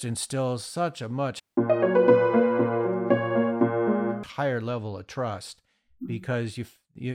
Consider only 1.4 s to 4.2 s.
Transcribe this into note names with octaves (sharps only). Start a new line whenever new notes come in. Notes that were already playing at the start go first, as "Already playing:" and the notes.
A#2
D#5
F#3 C#5
B4
A#2 B4
A#3
A#2
F#3
A#2 C#5
A#3
A#2
G#3